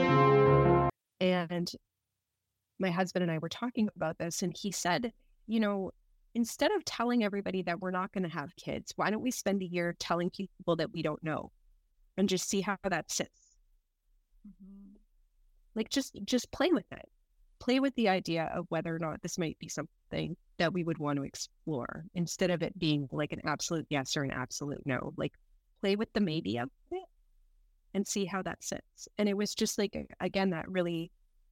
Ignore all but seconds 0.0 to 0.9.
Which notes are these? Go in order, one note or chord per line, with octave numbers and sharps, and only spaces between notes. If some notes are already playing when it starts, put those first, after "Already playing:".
Already playing: F3 C4
C#3
G#3
C#2
F3